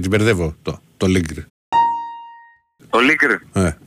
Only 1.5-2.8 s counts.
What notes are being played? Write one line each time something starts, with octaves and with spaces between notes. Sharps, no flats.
A#5